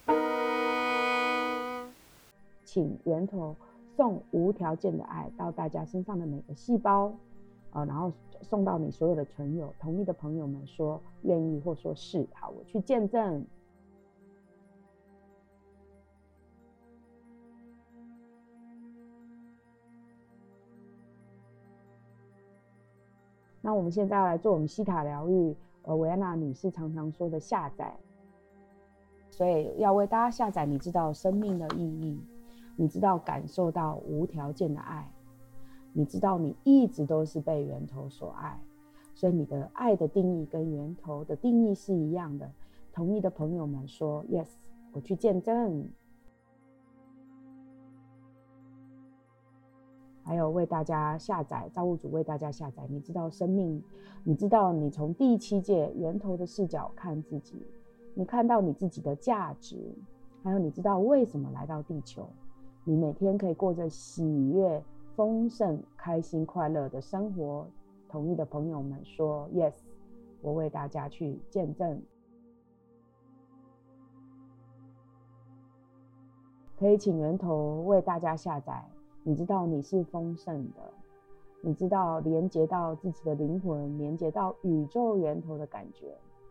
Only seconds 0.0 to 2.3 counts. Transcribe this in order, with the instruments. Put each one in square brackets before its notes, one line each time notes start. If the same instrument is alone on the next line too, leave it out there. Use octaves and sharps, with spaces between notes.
[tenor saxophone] B3 [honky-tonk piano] D#4 A#4